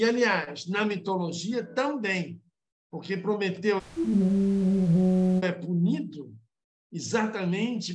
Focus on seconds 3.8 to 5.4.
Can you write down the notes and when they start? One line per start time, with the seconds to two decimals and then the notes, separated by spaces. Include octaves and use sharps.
3.96 E4
4.05 A3
4.13 G3
4.21 F#3
4.29 G3
4.62 F#3
4.70 G3
4.78 F#3
4.86 E3
4.94 F#3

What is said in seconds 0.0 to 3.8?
aliás, na mitologia também, porque Prometeu